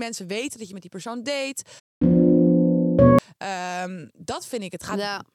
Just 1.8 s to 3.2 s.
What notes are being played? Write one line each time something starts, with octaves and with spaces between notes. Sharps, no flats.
F3 B3 D4
B2 G#3 B3 C#5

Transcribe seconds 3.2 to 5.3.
Ehm, dat vind ik. Het gaat, Ja.